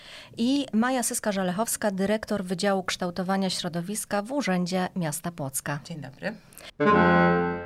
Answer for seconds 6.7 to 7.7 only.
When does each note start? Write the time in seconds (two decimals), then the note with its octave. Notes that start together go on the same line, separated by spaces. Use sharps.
6.80 D3
6.85 G#3
6.91 F2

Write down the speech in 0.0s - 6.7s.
I Maja Syska-Żalechowska, dyrektor Wydziału Kształtowania Środowiska w Urzędzie Miasta Płocka. Dzień dobry.